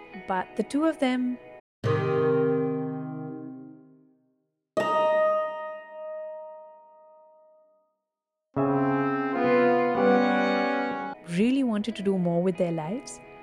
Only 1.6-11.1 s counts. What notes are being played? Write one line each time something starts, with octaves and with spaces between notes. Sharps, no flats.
C3 D#3
D#5 A#5
C#3 C4 E5 G#5
B3 F4
G3 B3 C#4 G4 F#5